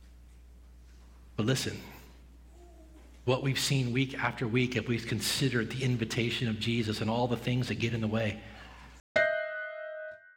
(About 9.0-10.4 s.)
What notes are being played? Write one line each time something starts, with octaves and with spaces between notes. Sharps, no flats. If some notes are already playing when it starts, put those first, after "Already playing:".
D#5 E5 F#6 G6 A#6 C7